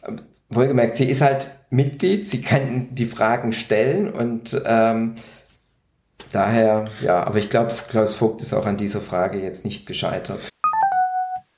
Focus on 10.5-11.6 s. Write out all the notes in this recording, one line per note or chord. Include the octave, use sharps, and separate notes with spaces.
D#6
A5
G5
F#5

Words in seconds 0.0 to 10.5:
wohlgemerkt, sie ist halt Mitglied, sie kann die Fragen stellen und ähm, Daher, ja, aber ich glaube, Klaus Vogt ist auch an dieser Frage jetzt nicht gescheitert.